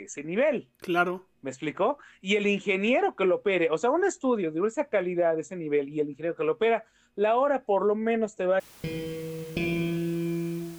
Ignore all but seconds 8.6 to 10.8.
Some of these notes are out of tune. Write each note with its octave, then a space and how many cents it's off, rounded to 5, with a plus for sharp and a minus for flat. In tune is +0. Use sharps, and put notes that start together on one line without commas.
E3 -40
E3 +40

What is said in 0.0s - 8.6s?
ese nivel. Claro. ¿Me explicó? Y el ingeniero que lo opere, o sea, un estudio de esa calidad, de ese nivel, y el ingeniero que lo opera, la hora por lo menos te va a